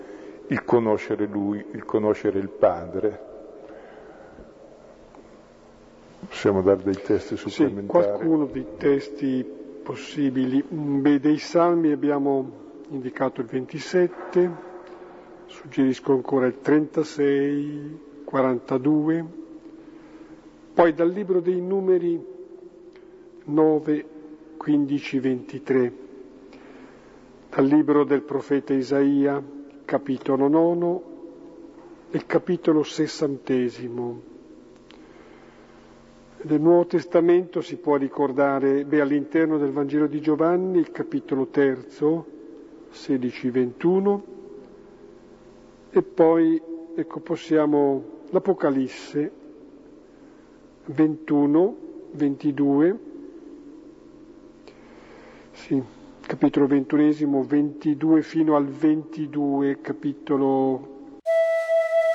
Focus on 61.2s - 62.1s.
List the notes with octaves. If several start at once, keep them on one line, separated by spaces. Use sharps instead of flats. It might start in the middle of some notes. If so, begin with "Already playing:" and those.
E5